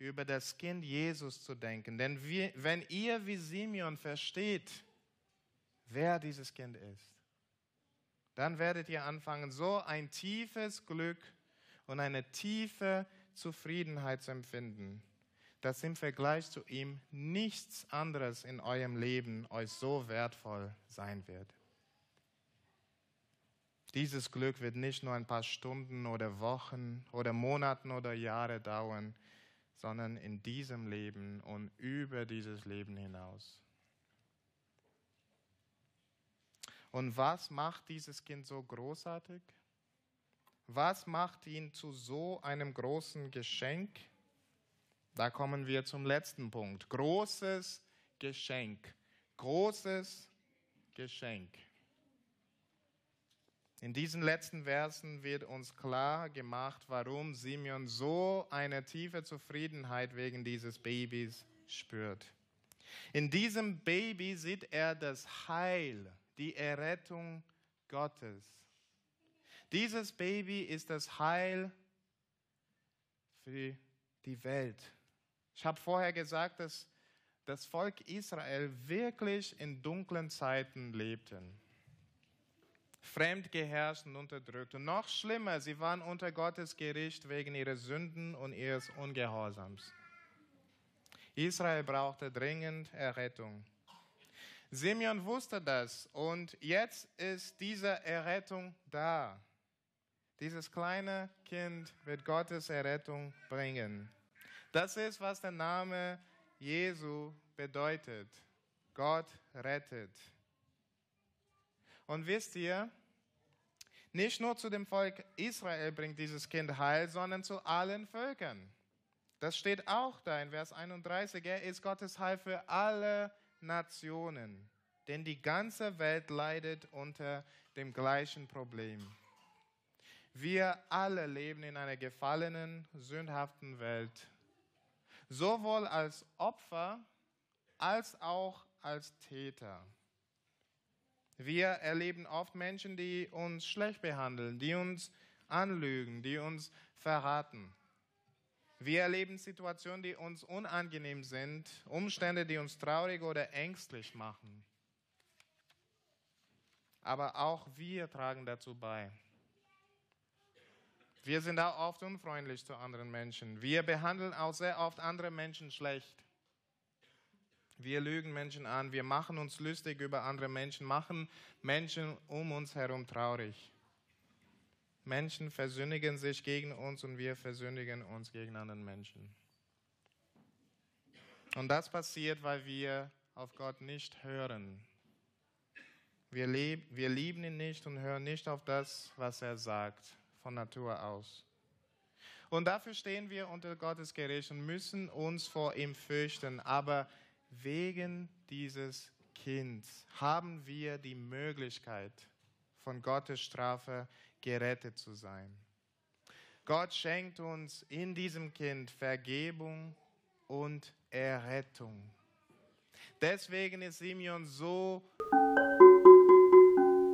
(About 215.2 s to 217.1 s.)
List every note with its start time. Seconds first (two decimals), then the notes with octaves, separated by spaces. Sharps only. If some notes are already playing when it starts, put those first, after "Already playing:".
Already playing: A4
215.32 C#4
215.57 C#5
215.80 F#4
216.05 F#4
216.29 F#4
216.53 F#4
216.77 C#4